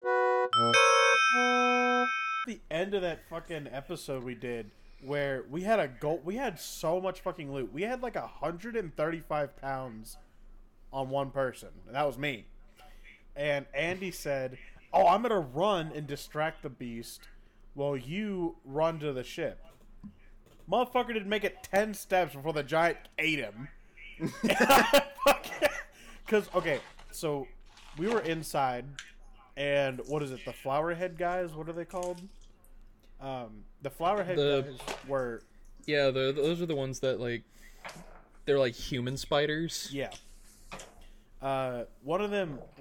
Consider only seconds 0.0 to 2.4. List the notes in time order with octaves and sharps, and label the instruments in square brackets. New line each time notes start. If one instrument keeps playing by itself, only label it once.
[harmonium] F#4 B4
[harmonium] A#2 [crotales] E6
[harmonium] A#4 C5 C#5 [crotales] G6 C#7 D#7
[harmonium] B3